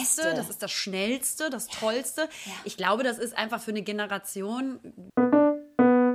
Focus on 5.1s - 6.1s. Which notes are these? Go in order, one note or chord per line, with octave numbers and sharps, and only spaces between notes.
B3
D4
B3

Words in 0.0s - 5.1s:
Allerbeste. das ist das Schnellste, das Tollste. Ich glaube, das ist einfach für eine Generation,